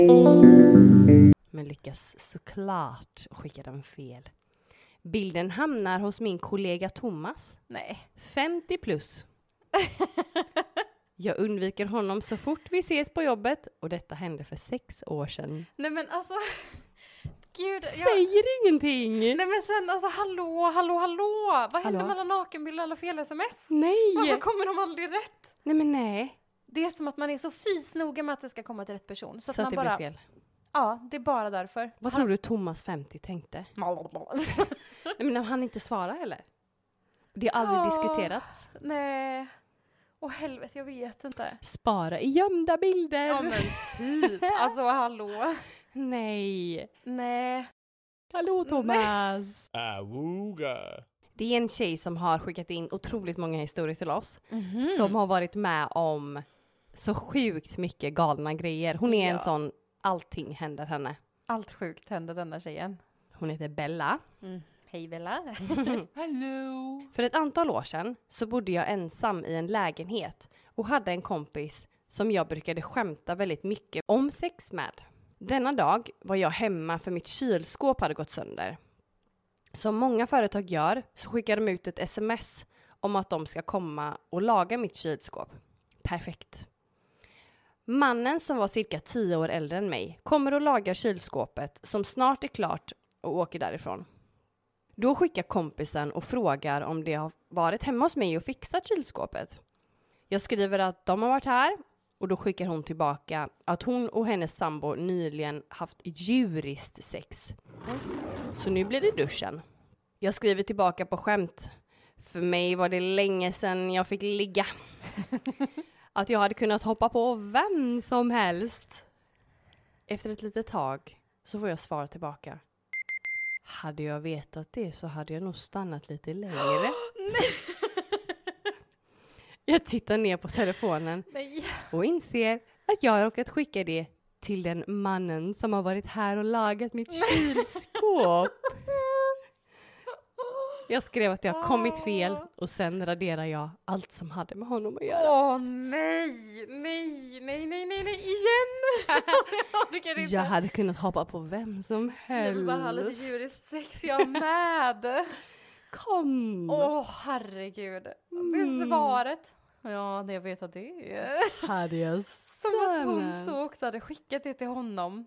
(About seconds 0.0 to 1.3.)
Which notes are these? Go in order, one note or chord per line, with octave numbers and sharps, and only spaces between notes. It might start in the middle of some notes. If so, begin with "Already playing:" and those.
Already playing: F3
B3
D4
B2
B2
G2
G2
D3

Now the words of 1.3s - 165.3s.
Men lyckas såklart skicka den fel. Bilden hamnar hos min kollega Thomas, Nej. 50 plus. Jag undviker honom så fort vi ses på jobbet och detta hände för sex år sedan. Nej men alltså. Gud. Jag... Säger ingenting! Nej men sen alltså hallå, hallå, hallå. Vad händer Hallå? med alla nakenbilder och alla fel sms? Nej! Varför kommer de aldrig rätt? Nej men nej. Det är som att man är så fisnoga med att det ska komma till rätt person. Så, Så, att att man det bara, blir fel. ja det är bara därför. Vad tror du Thomas 50 tänkte? Nej, men han inte svarar heller. Det har aldrig Ja. diskuterats. Nej. Åh helvete, jag vet inte. Spara i gömda bilder! Ja men typ. Alltså hallå. Nej! Nej. Hallå Thomas! Det är en tjej som har skickat in otroligt många historier till oss. Som har varit med om så sjukt mycket galna grejer. Hon är en Ja. sån, allting händer henne. Allt sjukt händer denna tjejen. Hon heter Bella. Hej Bella. Hello. För ett antal år sedan så bodde jag ensam i en lägenhet och hade en kompis som jag brukade skämta väldigt mycket om sex med. Denna dag var jag hemma för mitt kylskåp hade gått sönder. Som många företag gör så skickar de ut ett sms om att de ska komma och laga mitt kylskåp. Perfekt. Mannen som var cirka 10 år äldre än mig kommer och lagar kylskåpet som snart är klart och åker därifrån. Då skickar kompisen och frågar om det har varit hemma hos mig och fixat kylskåpet. Jag skriver att de har varit här och då skickar hon tillbaka att hon och hennes sambo nyligen haft djuriskt sex. Så nu blir det duschen. Jag skriver tillbaka på skämt. För mig var det länge sedan jag fick ligga. Att jag hade kunnat hoppa på vem som helst. Efter ett litet tag så får jag svar tillbaka. Hade jag vetat det så hade jag nog stannat lite längre. jag tittar ner på telefonen Nej. och inser att jag har råkat skicka det till den mannen som har varit här och lagat mitt kylskåp. Jag skrev att jag har kommit fel och sen raderar jag allt som hade med honom att göra. Åh nej, nej, nej, nej, nej, nej, igen! jag hade kunnat hoppa på vem som Jag vill bara ha lite helst. djuriskt sex, jag med! Kom! Åh herregud. Det är svaret. Ja, det jag vet att det är. Som att hon så också hade skickat det till honom.